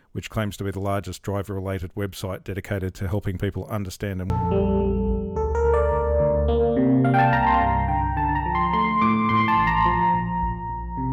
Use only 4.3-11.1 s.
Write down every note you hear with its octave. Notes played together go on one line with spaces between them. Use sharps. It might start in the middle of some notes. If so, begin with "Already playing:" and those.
Already playing: A#1 F2 A4
G3
G3
A#1
D2 A4
A#4
D2
D5
D2
D2
A#3
C3
A#3 F5
G5
A5
C2 A#5
C6
G2 A#5
D3 G5
D3 A5
A#5
F3
C6
A3 C6
A2 D6
A2 C6
A5
A1
A#5
F3
A#1
A#1
A#1
C3